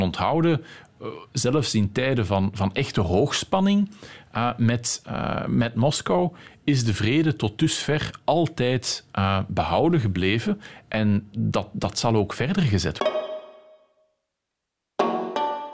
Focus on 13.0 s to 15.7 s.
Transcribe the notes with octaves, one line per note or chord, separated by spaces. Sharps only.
C#5 D#5
E3 F#3 A#3
D4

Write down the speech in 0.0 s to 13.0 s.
onthouden zelfs in tijden van, van echte hoogspanning uh, met, uh, met Moskou is de vrede tot dusver altijd uh, behouden gebleven. En dat, dat zal ook verder gezet